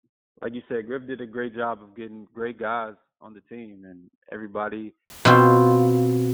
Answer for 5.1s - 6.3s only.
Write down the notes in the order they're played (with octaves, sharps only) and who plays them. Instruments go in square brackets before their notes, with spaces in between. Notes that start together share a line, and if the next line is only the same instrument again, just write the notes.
[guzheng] B2 C4 F4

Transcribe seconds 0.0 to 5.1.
like you said, Griff did a great job of getting great guys on the team, and everybody